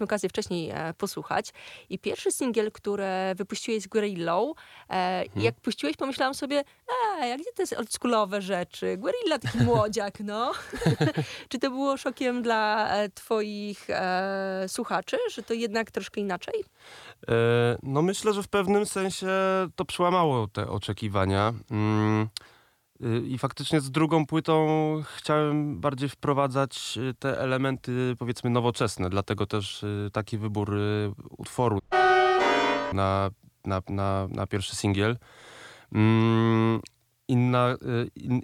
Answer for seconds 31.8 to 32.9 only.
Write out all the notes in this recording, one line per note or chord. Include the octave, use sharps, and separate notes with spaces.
F#4 G4 D#5
C#3 A3 A#3 D4 D#4 B4